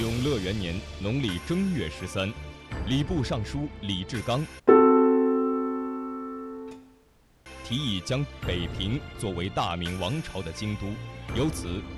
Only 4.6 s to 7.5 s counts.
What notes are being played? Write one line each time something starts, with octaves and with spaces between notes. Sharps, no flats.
C4 F#4 A4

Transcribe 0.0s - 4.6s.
永乐元年农历正月十三，礼部尚书李志刚